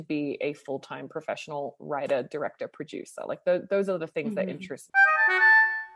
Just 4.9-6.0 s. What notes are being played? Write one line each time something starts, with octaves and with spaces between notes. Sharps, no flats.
G5
D#5
A5
F#4
A5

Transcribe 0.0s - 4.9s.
be a full time professional writer, director, producer. Like th- those are the things mm-hmm. that interest